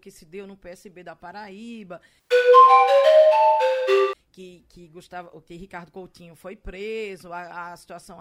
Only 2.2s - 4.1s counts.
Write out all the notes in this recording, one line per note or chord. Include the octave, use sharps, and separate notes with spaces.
B4
C6
G5
C#5
D#5
A5
C5
G4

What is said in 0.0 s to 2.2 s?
que se deu no PSB da Paraíba,